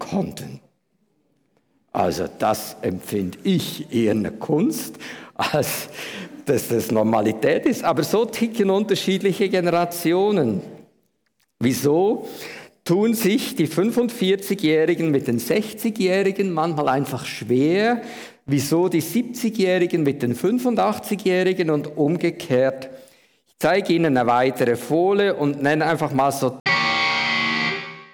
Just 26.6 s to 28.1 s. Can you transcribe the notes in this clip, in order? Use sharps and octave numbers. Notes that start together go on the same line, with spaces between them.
G4 C#5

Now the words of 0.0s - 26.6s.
konnten. Also das empfinde ich eher eine Kunst, als dass das Normalität ist. Aber so ticken unterschiedliche Generationen. Wieso tun sich die 45-Jährigen mit den 60-Jährigen manchmal einfach schwer? Wieso die 70-Jährigen mit den 85-Jährigen und umgekehrt? Zeige Ihnen eine weitere Folie und nenne einfach mal so